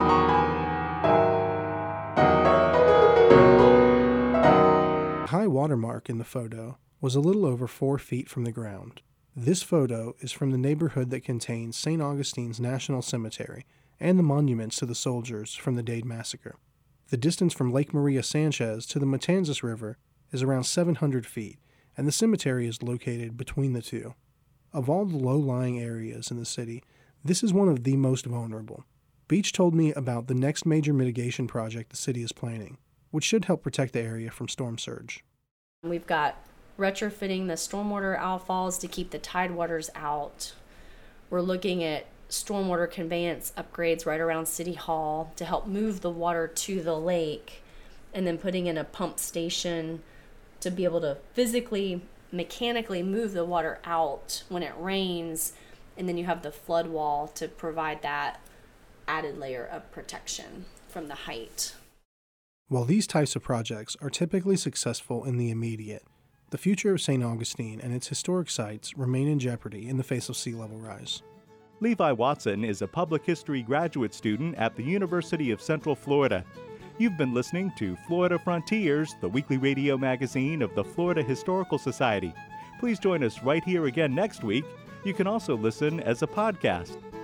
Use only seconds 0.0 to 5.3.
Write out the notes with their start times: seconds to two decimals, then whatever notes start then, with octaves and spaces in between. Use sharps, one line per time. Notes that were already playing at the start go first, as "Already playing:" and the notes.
Already playing: E2 D#3 F#3 B5 D#6
0.09 A#5 C#6
0.28 G#5 B5
1.04 G#2 D#3 F#3 E5 G#5
2.17 E2 D#3 F#3 D#5 F#5
2.45 C#5 E5
2.73 B4 D#5
2.88 G#4
2.95 A#4
3.02 G#4
3.16 F#4 A#4
3.30 C#2 B2 F#3 A#4 C#5
3.59 G#4 B4
4.34 E5
4.43 F#2 D#3 F#3 D#5 F#5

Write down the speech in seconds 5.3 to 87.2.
high water mark in the photo was a little over four feet from the ground. This photo is from the neighborhood that contains St. Augustine's National Cemetery and the monuments to the soldiers from the Dade Massacre. The distance from Lake Maria Sanchez to the Matanzas River is around 700 feet, and the cemetery is located between the two. Of all the low lying areas in the city, this is one of the most vulnerable. Beach told me about the next major mitigation project the city is planning, which should help protect the area from storm surge. We've got retrofitting the stormwater outfalls to keep the tidewaters out. We're looking at stormwater conveyance upgrades right around City Hall to help move the water to the lake, and then putting in a pump station to be able to physically, mechanically move the water out when it rains, and then you have the flood wall to provide that added layer of protection from the height. While these types of projects are typically successful in the immediate, the future of St. Augustine and its historic sites remain in jeopardy in the face of sea level rise. Levi Watson is a public history graduate student at the University of Central Florida. You've been listening to Florida Frontiers, the weekly radio magazine of the Florida Historical Society. Please join us right here again next week. You can also listen as a podcast.